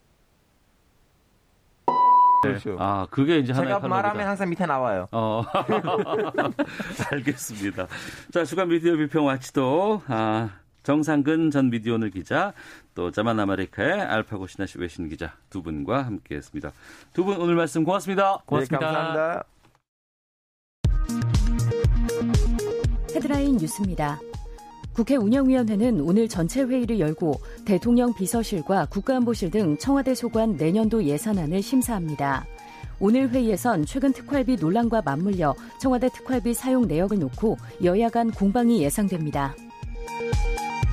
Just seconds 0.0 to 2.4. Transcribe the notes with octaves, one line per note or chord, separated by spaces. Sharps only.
B5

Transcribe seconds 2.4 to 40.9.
그렇죠. 아, 그게 이제 하나의 제가 칼럼이다. 말하면 항상 밑에 나와요. 어. 알겠습니다. 자, 주간 미디어 비평 와치도 아, 정상근 전 미디어오늘 기자, 또 자만 아메리카의 알파고 신하시 외신 기자 두 분과 함께했습니다. 두 분 오늘 말씀 고맙습니다. 고맙습니다. 네, 감사합니다. 헤드라인 뉴스입니다. 국회 운영위원회는 오늘 전체 회의를 열고 대통령 비서실과 국가안보실 등 청와대 소관 내년도 예산안을 심사합니다. 오늘 회의에선 최근 특활비 논란과 맞물려 청와대 특활비 사용 내역을 놓고 여야 간 공방이 예상됩니다.